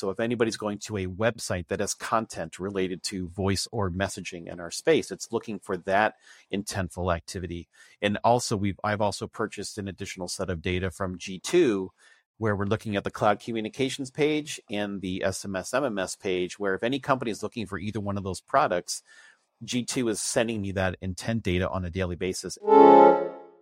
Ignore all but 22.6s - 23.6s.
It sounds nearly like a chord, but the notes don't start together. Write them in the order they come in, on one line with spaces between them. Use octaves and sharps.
G#3 A4 C#4 F3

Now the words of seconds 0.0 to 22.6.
So if anybody's going to a website that has content related to voice or messaging in our space, it's looking for that intentful activity. And also we've I've also purchased an additional set of data from G2 where we're looking at the cloud communications page and the SMS MMS page where if any company is looking for either one of those products, G2 is sending me that intent data on a daily basis.